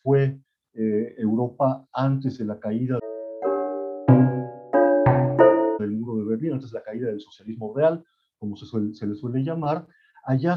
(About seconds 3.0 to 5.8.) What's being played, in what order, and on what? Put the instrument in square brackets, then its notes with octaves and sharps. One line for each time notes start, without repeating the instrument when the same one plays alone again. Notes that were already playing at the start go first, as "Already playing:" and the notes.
Already playing: [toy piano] E4 A4 C#5 E5
D4 G4 A#4 C#5 F#5
[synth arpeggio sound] C3 [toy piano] F#4 B4 D5 F5 G#5
[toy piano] D4 F4 A4 C#5 F5
[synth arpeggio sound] C3
[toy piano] E4 A4 C5 E5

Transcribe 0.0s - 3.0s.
fue eh, Europa antes de la caída